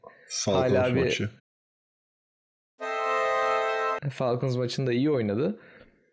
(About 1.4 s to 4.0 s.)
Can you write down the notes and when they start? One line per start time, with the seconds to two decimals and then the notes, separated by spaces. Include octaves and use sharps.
2.81 C4 A4 C5 D#5 E5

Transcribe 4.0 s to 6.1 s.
Falcons maçında iyi oynadı.